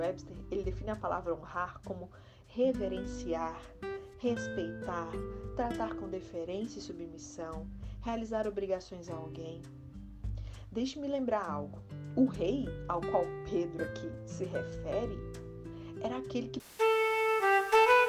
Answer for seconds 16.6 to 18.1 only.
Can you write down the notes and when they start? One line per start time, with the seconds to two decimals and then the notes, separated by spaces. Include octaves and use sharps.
16.79 A4
17.41 G4
17.72 A4
17.87 B4